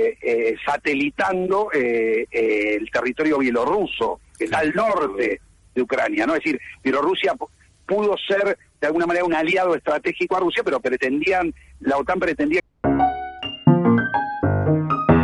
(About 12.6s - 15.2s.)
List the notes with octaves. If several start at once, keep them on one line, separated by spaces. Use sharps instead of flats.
C#2
F#5
F7
F3
A#2
G6
G#5
G1
D#3
D#6
E2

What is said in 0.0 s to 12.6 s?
satelitando eh, eh, el territorio bielorruso, que está al norte de Ucrania, ¿no? Es decir, Bielorrusia pu- pudo ser de alguna manera un aliado estratégico a Rusia, pero pretendían, la OTAN pretendía